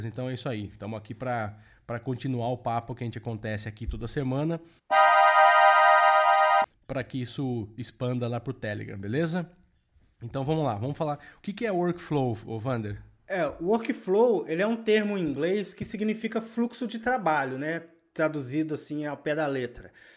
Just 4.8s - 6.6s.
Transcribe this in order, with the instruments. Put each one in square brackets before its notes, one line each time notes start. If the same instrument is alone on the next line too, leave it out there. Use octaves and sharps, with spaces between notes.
[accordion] D#5 F5 G5 A#5 B5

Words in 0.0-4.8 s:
Então é isso aí. Estamos aqui para continuar o papo que a gente acontece aqui toda semana,